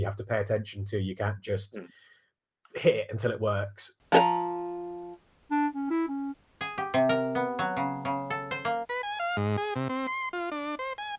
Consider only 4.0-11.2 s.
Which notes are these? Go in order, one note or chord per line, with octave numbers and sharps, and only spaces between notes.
F3 A4 A#5
D4
C#4
E4
C#4
G#4
G4
C3
A#4
B3
F#3
C#3
C#3
A4
C5
A#3
B4
G#5
F5
G#2
G#4
C3
C4
C6
F4
D4
C5
G#5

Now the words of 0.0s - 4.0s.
You have to pay attention to. You can't just Mm. hit it until it works.